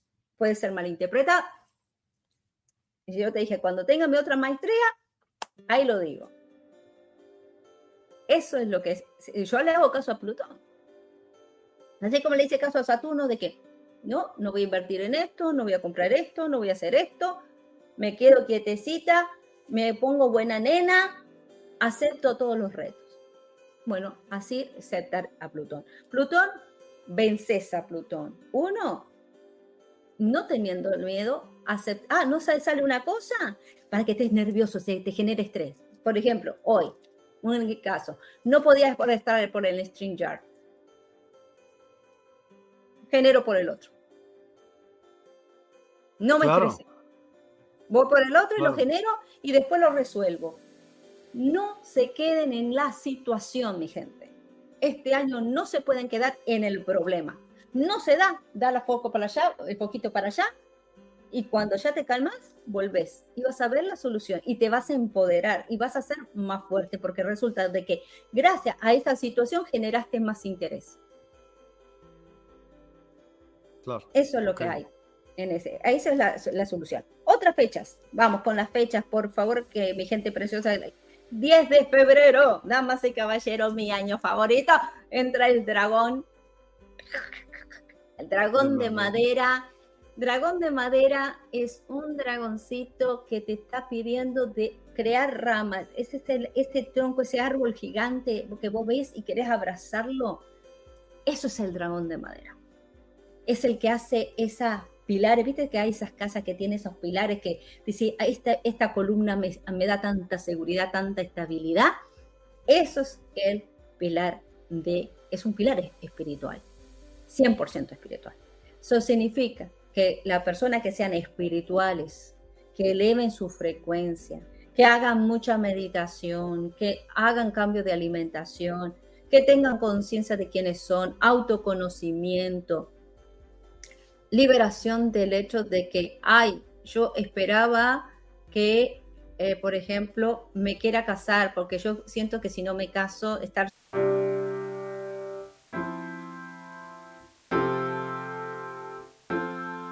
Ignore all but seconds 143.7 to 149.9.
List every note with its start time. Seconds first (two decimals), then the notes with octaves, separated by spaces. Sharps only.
143.93 C3 G3 D4 F4
145.73 F3 C4 E4
147.51 C3 F3 C4 F4 A4
149.30 F3 C4 F4 A4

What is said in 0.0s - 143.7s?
puede ser malinterpretado. Y yo te dije, cuando tenga mi otra maestría, ahí lo digo. Eso es lo que es. Yo le hago caso a Plutón. Así como le hice caso a Saturno de que no, no voy a invertir en esto, no voy a comprar esto, no voy a hacer esto, me quedo quietecita, me pongo buena nena, acepto todos los retos. Bueno, así aceptar a Plutón. Plutón, vences a Plutón. Uno, no teniendo miedo, acepta. Ah, no sale una cosa para que estés nervioso, se te genere estrés. Por ejemplo, hoy, un caso, no podías estar por el string jar genero por el otro. No me claro. Voy por el otro y lo genero y después lo resuelvo. No se queden en la situación, mi gente. Este año no se pueden quedar en el problema. No se da, da la foco para allá, el poquito para allá, y cuando ya te calmas, volvés y vas a ver la solución y te vas a empoderar y vas a ser más fuerte porque resulta de que gracias a esta situación generaste más interés. Eso es lo que hay. En ese. Esa es la, solución. Otras fechas. Vamos con las fechas, por favor, que mi gente preciosa 10 de febrero, damas y caballeros, mi año favorito, entra el dragón. El dragón de madera. Dragón de madera es un dragoncito que te está pidiendo de crear ramas. Ese es el, este tronco, ese árbol gigante que vos ves y querés abrazarlo. Eso es el dragón de madera. Es el que hace esa pilares, viste que hay esas casas que tienen esos pilares que dice, esta, esta columna me, da tanta seguridad, tanta estabilidad. Eso es el pilar de, es un pilar espiritual, 100% espiritual. Eso significa que las personas que sean espirituales, que eleven su frecuencia, que hagan mucha meditación, que hagan cambio de alimentación, que tengan conciencia de quiénes son, autoconocimiento, liberación del hecho de que, ay, yo esperaba que, eh, por ejemplo, me quiera casar, porque yo siento que si no me caso, estar